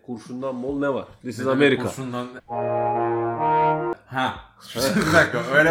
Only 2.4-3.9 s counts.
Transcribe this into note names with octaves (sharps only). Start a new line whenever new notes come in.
A#2 G#4 D#5 G#5
A#2 F4
D#3 A#4 F5 A#5
F4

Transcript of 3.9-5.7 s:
Ha. bir dakika. Öyle